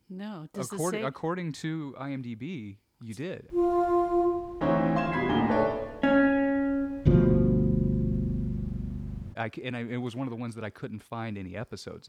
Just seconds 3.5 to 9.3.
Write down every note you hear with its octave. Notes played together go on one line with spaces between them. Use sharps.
F4
D2 E3 C4 D#4 C#5 E5
E3 F4 C6 G#6 E7
G2 B2 B5 G#6 B6 C7
A1 D2 A#2 D#4 G7
A4 B4 C#5 D5 E5
C#4
G1 D2 B2 F3